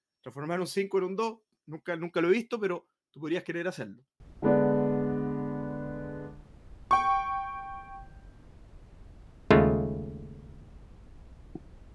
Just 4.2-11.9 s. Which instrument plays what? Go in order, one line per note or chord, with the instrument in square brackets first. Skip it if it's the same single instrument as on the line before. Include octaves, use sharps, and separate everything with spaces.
[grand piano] D3 G#3 B3 D4
[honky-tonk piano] G5 C#6
[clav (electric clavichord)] D#2 C#3 G#3 A3 F4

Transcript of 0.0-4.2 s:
transformar un 5 en un 2, nunca, nunca lo he visto, pero tú podrías querer hacerlo.